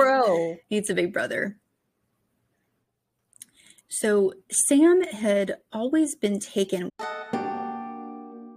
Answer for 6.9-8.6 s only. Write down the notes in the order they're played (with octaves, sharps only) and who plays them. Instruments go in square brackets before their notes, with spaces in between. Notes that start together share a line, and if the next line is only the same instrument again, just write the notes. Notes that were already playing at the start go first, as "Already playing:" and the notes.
[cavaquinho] A4 D#5 F#5
[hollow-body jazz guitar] A#3 D4 F#4 [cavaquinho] G4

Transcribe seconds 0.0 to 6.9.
bro. needs a big brother. So, Sam had always been taken